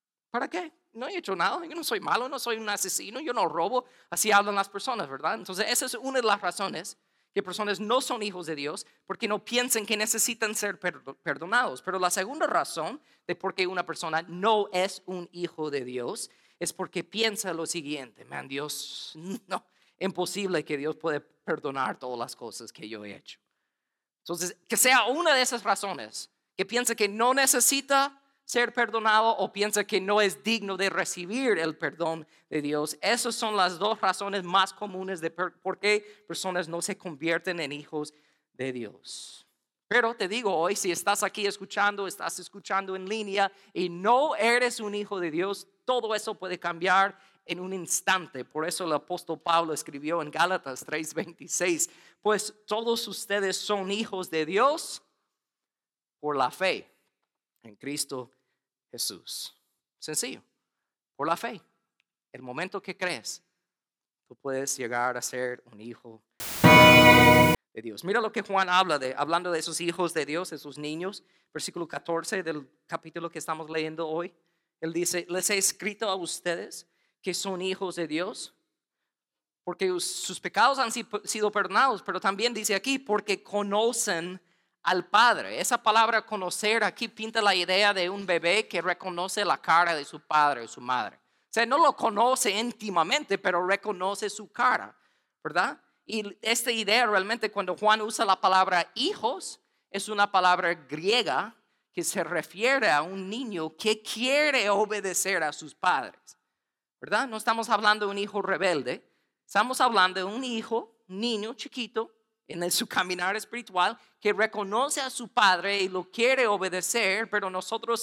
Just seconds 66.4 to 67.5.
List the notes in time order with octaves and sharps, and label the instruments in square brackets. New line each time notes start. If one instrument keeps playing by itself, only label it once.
[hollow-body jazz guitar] F2 B2 D#3 [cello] B4 F#5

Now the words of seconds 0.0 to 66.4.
¿Para qué? No he hecho nada, yo no soy malo, no soy un asesino, yo no robo. Así hablan las personas, ¿verdad? Entonces esa es una de las razones que personas no son hijos de Dios porque no piensan que necesitan ser perdonados. Pero la segunda razón de por qué una persona no es un hijo de Dios es porque piensa lo siguiente, man, Dios, no, imposible que Dios puede perdonar todas las cosas que yo he hecho. Entonces, que sea una de esas razones, que piensa que no necesita ser perdonado o piensa que no es digno de recibir el perdón de Dios. Esas son las dos razones más comunes de por qué personas no se convierten en hijos de Dios. Pero te digo hoy, si estás aquí escuchando, estás escuchando en línea y no eres un hijo de Dios, todo eso puede cambiar en un instante. Por eso el apóstol Pablo escribió en Gálatas 3:26, pues todos ustedes son hijos de Dios por la fe en Cristo Jesús. Sencillo, por la fe. El momento que crees, tú puedes llegar a ser un hijo